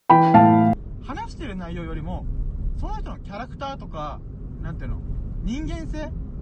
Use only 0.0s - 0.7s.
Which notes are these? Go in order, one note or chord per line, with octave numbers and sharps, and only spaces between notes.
E3 G5 B5
A2 F5 A5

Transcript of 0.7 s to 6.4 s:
話してる内容よりも、その人のキャラクターとか、なんていうの、人間性